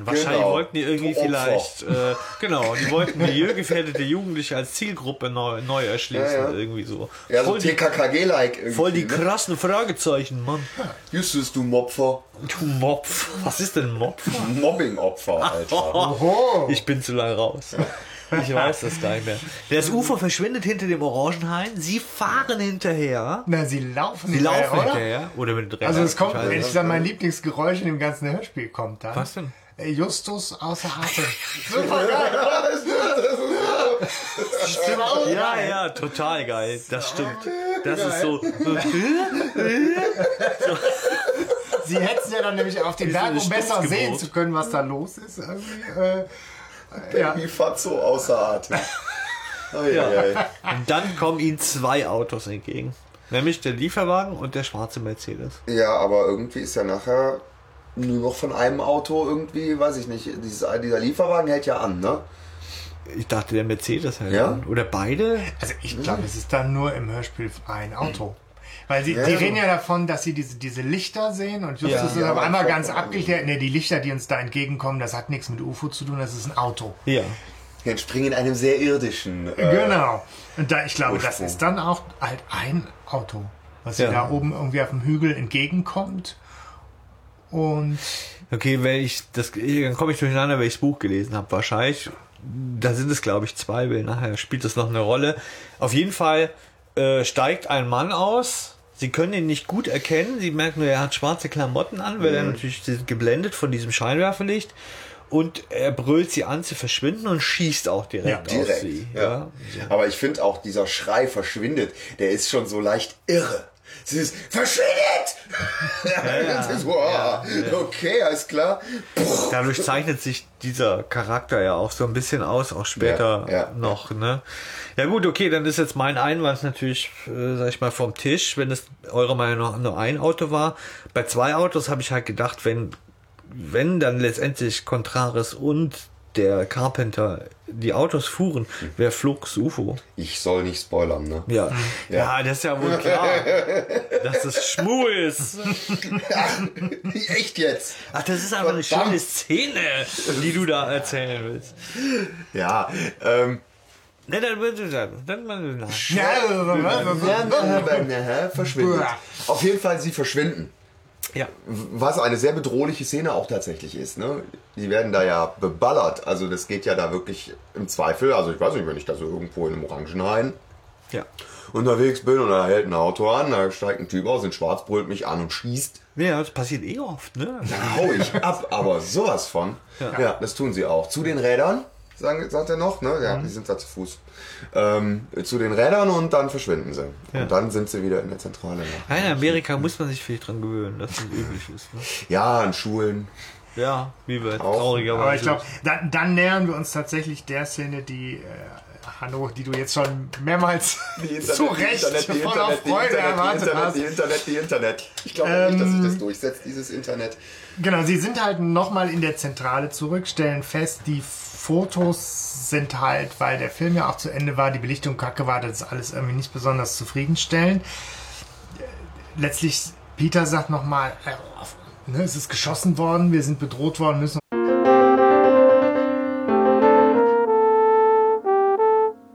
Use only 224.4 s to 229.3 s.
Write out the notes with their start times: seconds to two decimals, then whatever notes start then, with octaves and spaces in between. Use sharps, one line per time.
224.52 A#3 F4
224.68 C4
224.85 C4 G4
225.01 C4
225.17 C4 G4
225.31 D4
225.44 C4
225.51 C5
225.56 D4
225.69 C4
225.82 D4
225.95 C4
226.48 A3 G4
226.65 C4
226.81 D4 A4
226.98 C4
227.14 A#3 A#4
227.47 A4
228.46 G4
228.78 A4